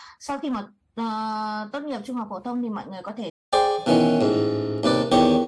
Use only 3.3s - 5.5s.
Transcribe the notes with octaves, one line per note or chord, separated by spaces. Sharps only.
G#4 C5 D5 G5
B2 D#3 E3 C#4
A1 G#2
D#2 C3 B4 D5
E2 D#3 G4 C#5 D#5 D#6